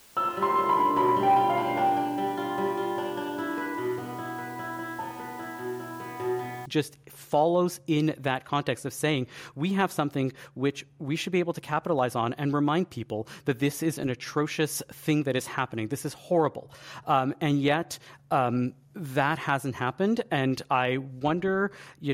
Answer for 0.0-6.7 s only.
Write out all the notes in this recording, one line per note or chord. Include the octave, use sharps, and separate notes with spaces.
F4 E6
G3
C6
F4
B5
D4
B2 B5
G3
G5
F4
F5
D4
D4 G5
D4
G3
F4
G3
F4
D4
D4
E4
B4
B2
B3
E4
B4
E4
E4
B3 A5
B4
E4
B2
E4
B3
B2
B3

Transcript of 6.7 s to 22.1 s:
just follows in that context of saying we have something which we should be able to capitalize on and remind people that this is an atrocious thing that is happening. This is horrible. Um, and yet, um, that hasn't happened. And I wonder, you